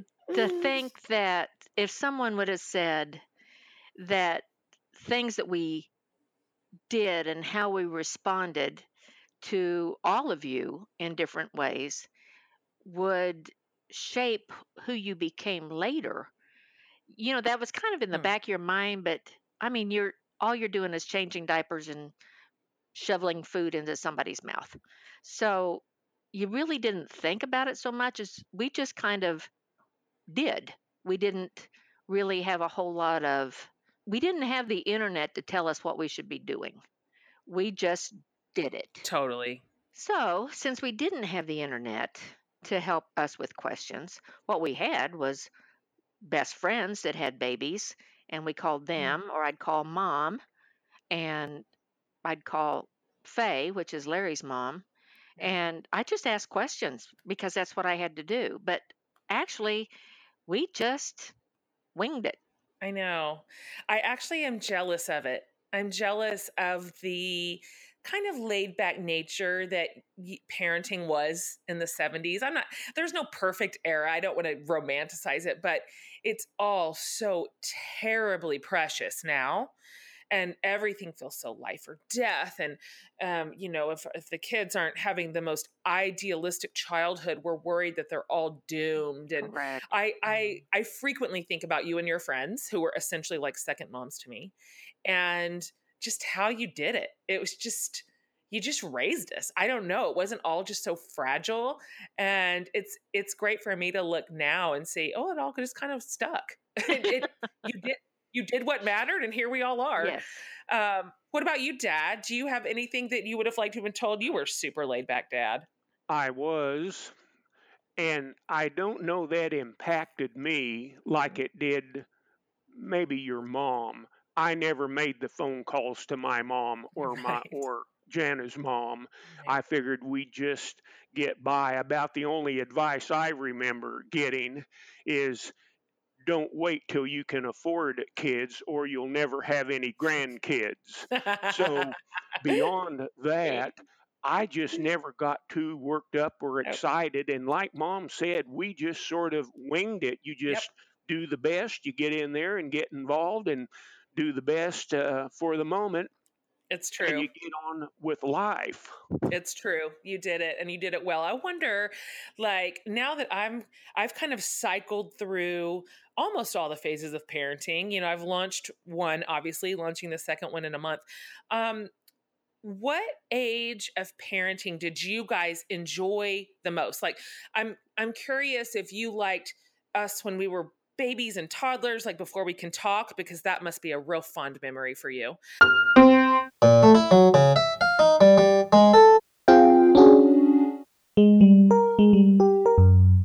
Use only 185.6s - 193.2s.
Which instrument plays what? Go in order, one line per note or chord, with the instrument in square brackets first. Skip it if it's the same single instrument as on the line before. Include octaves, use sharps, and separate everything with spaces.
[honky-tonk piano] F6
C4
[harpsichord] A#2
A3
E4
F#3
C#3
E5
F5
D#4
G3
G3
G#3
A4
[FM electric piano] C4 F4 G#4 F5 G5
C#4 D4 F#4 G#4
G#3
G3
A#4
G#3
G3
G4
A#4
F#2